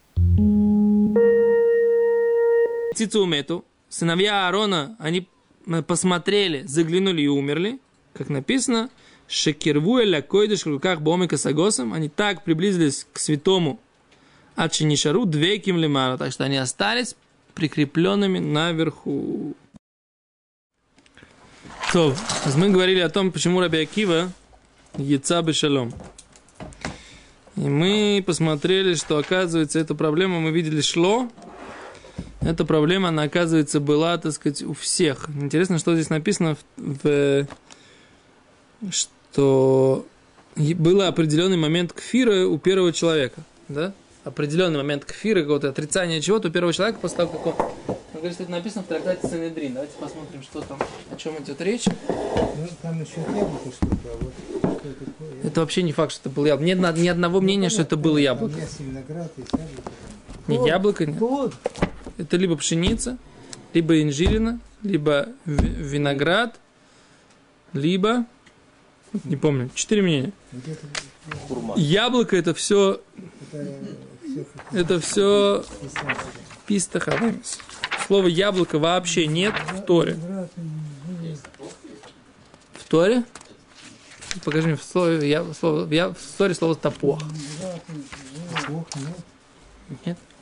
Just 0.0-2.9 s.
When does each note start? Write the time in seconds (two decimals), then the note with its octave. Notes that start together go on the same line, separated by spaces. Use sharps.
0.17 F2
0.38 G#3
1.16 A#4